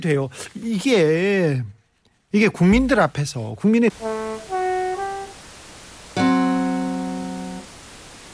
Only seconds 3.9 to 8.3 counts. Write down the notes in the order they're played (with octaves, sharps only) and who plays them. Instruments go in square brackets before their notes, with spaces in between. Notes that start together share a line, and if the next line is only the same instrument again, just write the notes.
[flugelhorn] A3
F#4
G4
[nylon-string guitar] F#3 C4